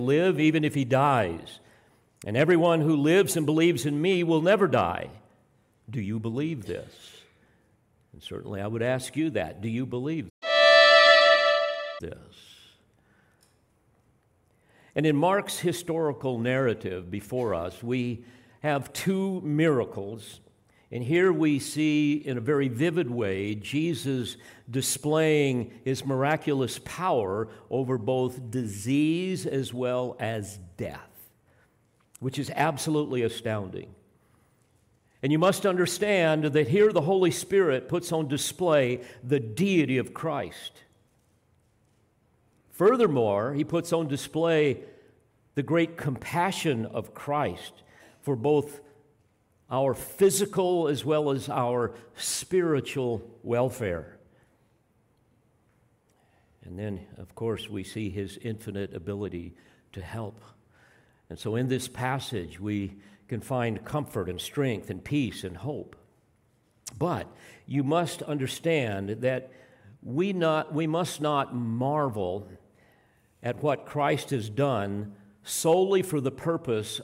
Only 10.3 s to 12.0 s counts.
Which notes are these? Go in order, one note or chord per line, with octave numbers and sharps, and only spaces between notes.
D5 E5